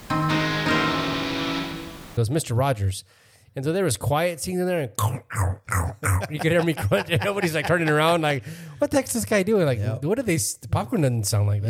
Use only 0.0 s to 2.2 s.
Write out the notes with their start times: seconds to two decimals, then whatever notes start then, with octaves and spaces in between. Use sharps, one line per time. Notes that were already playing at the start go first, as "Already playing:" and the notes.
0.10 D#3 C4
0.30 G#3 C4 D#4 F#4
0.66 F#2 E3 D#4 A#4 C5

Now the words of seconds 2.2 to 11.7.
It was Mister Rogers, and so there was quiet scenes in there, and you could hear me crunch. And nobody's like turning around, like, what the heck's this guy doing? Like, Yep. what are they? The popcorn doesn't sound like that.